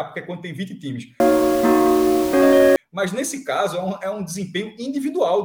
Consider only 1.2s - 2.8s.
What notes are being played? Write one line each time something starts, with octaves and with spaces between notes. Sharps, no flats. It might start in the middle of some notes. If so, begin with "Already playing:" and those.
Already playing: A#3 D#4 F#4 C#5 F5
A#3 D#4 F#4
C#4 F#4 C#5
D#5
C#5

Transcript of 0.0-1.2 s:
porque é quando tem 20 times.